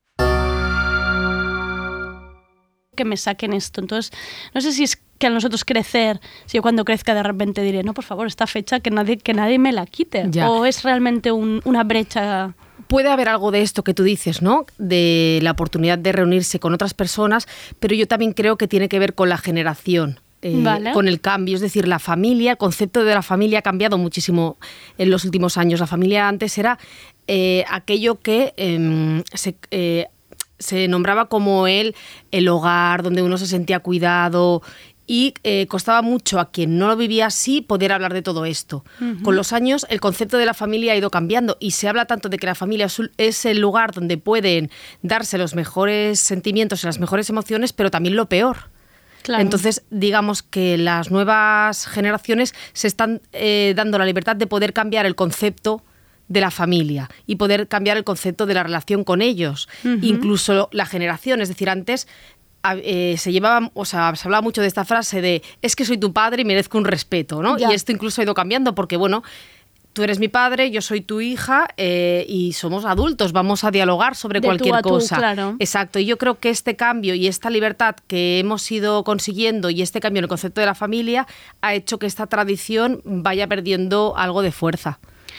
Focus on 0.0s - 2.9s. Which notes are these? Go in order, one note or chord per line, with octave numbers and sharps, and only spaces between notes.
C#2 B2 F#3 A5 D6 F6